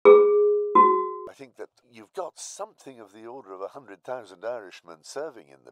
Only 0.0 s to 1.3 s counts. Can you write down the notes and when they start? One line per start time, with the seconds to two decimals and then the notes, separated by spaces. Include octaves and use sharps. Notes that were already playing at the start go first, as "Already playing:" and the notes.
0.05 G#4
0.75 F#4